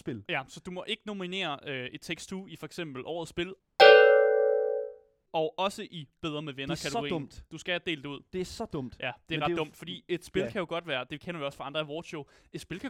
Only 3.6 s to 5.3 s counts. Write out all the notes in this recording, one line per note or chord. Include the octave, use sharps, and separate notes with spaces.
A4 B4 C#5 D5 G5